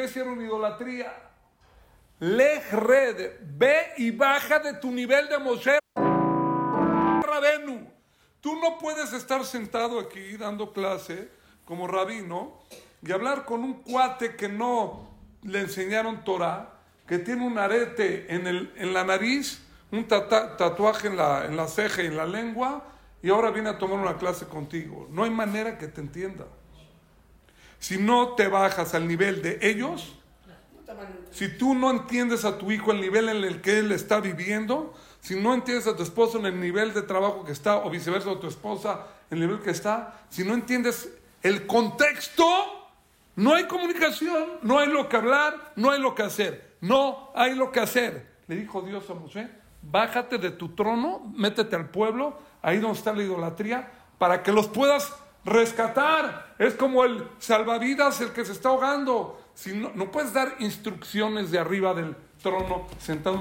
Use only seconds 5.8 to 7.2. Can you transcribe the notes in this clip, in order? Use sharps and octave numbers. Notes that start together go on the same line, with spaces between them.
C#3 E3 G3 B3 C#4
F#2 E3 A3 D4
E4
A4
G4